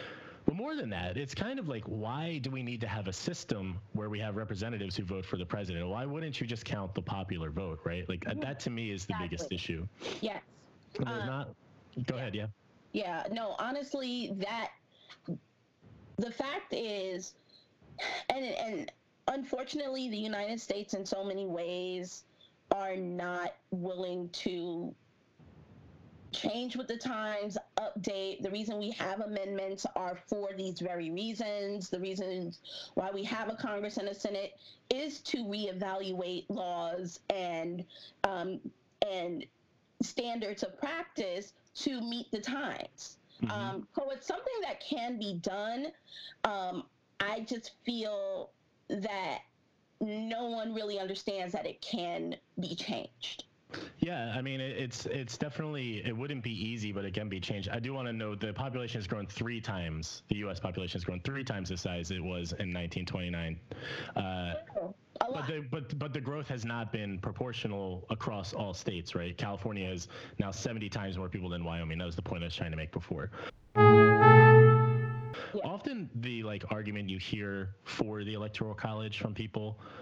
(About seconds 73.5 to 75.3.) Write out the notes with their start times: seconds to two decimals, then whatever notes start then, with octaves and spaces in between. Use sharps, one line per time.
73.76 A2 G#4
74.21 B2 A4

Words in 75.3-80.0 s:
Yeah. Often the like argument you hear for the electoral college from people